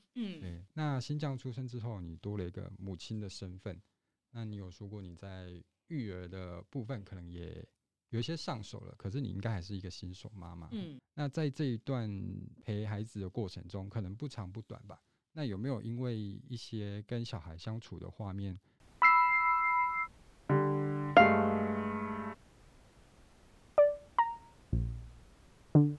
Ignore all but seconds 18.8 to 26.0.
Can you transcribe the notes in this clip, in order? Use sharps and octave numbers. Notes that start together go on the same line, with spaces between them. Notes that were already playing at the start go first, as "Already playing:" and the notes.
B5 E6 C7
D3 G3
G2 G#3 A3 F5
D5
A#5
A#1
D3